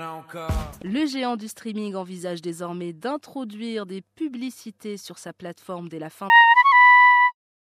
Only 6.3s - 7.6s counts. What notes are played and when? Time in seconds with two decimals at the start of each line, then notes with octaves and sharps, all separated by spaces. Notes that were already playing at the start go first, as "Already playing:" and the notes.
Already playing: A#5
6.55 B5
6.64 C#6
6.72 B5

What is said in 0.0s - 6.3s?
a encore. le géant du streaming envisage désormais d'introduire des publicités sur sa plateforme dès la fin